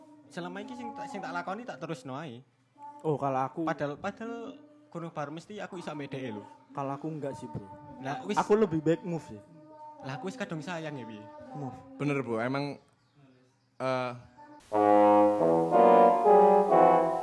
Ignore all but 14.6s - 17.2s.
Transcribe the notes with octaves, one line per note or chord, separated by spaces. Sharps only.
G#2
E2
F#3 A#3 B3 D4 F4
F#3 G3 G#4
E3 F3 C4 E4 F#4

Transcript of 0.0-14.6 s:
selama ini sing tak sing tak lakoni tak terus noai. Oh kalau aku Padahal padahal gunung bar mesti aku iso mede lho. kalau aku enggak sih bro. Lah wis Aku lebih baik move sih. lah aku wis kadung sayang ya piye. Move. bener bu emang eh